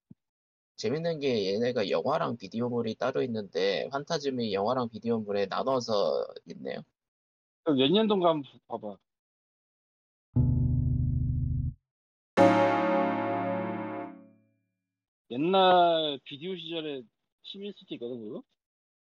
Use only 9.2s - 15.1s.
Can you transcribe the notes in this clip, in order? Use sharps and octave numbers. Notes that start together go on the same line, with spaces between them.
F1 D2 B2
A2 F#3 C#4 D#4 F4